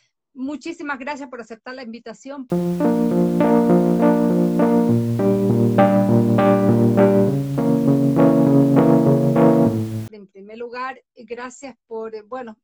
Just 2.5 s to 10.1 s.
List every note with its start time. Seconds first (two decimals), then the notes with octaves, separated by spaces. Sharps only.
2.52 F3
2.80 A#3 D4
3.11 F3
3.40 A#3 D4
3.70 F3
3.99 A#3 D4
4.30 F3
4.59 A#3 D4
4.89 A#2
5.19 G3 D4 G4
5.49 A#2
5.78 G3 D4 G4
6.09 A#2
6.38 G3 D4 G4
6.69 A#2
6.97 G3 D4 G4
7.27 C#3
7.58 E3 A#3 C#4
7.87 C#3
8.17 E3 A#3 C#4
8.46 C#3
8.76 E3 A#3 C#4
9.06 C#3
9.36 E3 A#3 C#4
9.66 A2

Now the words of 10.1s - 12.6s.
En primer lugar, gracias por, bueno,